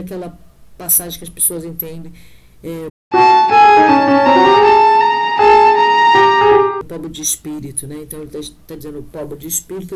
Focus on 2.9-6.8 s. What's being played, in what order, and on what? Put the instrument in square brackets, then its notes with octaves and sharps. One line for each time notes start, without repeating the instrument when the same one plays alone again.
[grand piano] F#4 [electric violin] A5
[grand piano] A4 [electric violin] G#5
[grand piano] G#4
D#4
[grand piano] C#4 [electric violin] A5
[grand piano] C#4
[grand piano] C4 [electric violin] A#5
[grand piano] F#4
G4
G#4
[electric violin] A5
A#5
[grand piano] G#4 [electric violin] A5
[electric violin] A#5
[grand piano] G4
G#4
G4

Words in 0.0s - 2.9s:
aquela passagem que as pessoas entendem, é,